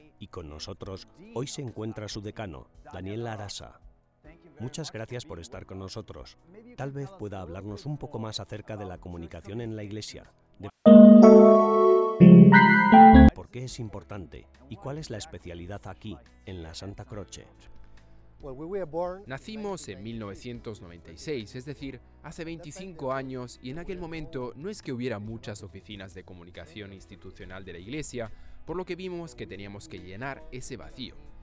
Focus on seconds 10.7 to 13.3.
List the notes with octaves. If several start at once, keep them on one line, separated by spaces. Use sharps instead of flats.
G#3 A#3 D#5
F#4 A4 E5 C#6
C#3 F3 G3 G#3
A#5 B5 F#6 G6 B6 C7
A3 G5
D2 C4 G#6